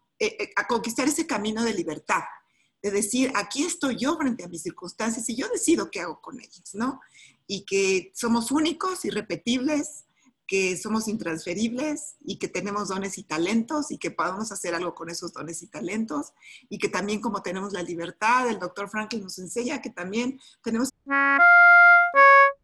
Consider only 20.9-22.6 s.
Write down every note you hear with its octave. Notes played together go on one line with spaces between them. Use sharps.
C#4
F5
C#5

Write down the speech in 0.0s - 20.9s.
eh, eh, a conquistar ese camino de libertad, de decir, aquí estoy yo frente a mis circunstancias y yo decido qué hago con ellas, ¿no? Y que somos únicos, irrepetibles, que somos intransferibles y que tenemos dones y talentos y que podemos hacer algo con esos dones y talentos y que también como tenemos la libertad, el doctor Franklin nos enseña que también tenemos